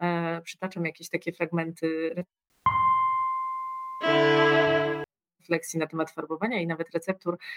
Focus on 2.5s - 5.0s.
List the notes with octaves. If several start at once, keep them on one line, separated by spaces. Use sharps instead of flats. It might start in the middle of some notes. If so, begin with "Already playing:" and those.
C6
D3 E4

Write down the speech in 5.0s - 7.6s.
refleksji na temat farbowania i nawet receptur